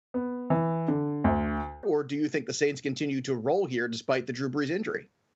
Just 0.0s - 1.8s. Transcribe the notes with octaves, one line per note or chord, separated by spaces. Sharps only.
B3
E3
D3
D2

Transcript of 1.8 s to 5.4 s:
Or do you think the Saints continue to roll here despite the Drew Brees injury?